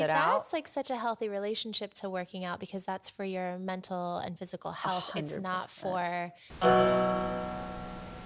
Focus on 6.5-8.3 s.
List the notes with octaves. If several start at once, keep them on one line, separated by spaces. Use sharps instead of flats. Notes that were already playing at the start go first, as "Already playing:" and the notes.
B2 E3 F#3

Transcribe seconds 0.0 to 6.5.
it out. That's like such a healthy relationship to working out because that's for your mental and physical health. It's not for,